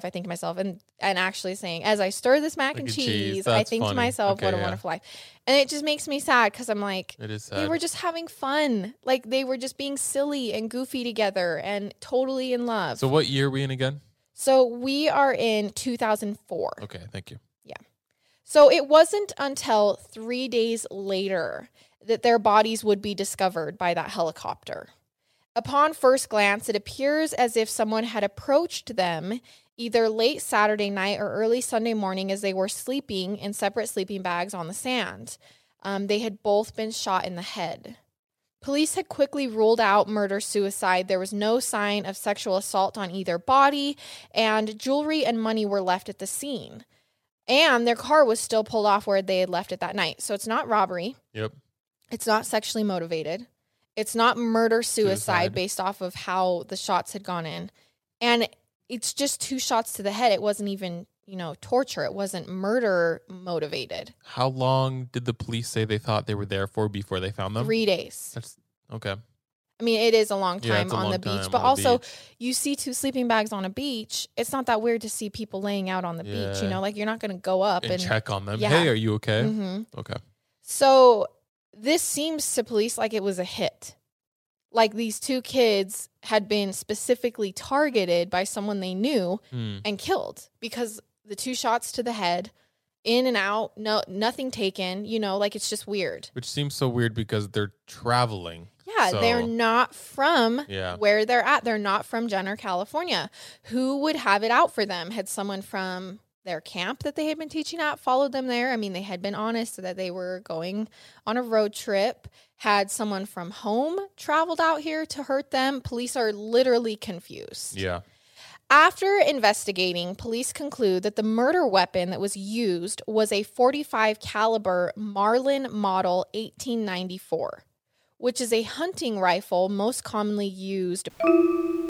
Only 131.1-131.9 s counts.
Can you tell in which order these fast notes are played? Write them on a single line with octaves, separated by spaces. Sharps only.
E5 E4 F4